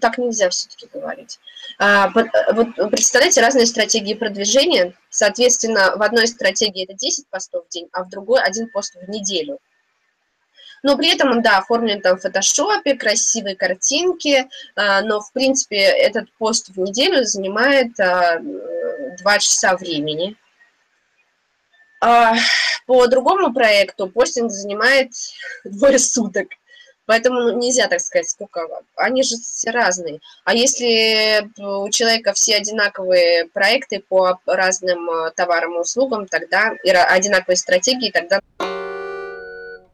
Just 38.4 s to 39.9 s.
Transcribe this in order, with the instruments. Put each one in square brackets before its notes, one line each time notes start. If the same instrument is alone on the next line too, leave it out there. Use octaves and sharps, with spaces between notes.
[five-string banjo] F#3 F4 [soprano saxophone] G4 [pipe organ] A#4 F#6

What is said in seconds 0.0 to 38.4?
так нельзя все-таки говорить. А, вот представляете, разные стратегии продвижения. Соответственно, в одной стратегии это 10 постов в день, а в другой один пост в неделю. Но при этом да, оформлен там в фотошопе, красивые картинки, а, но, в принципе, этот пост в неделю занимает а, 2 часа времени. А, по другому проекту постинг занимает двое суток. Поэтому ну, нельзя так сказать, сколько. Они же все разные. А если у человека все одинаковые проекты по разным товарам и услугам, тогда и одинаковые стратегии, тогда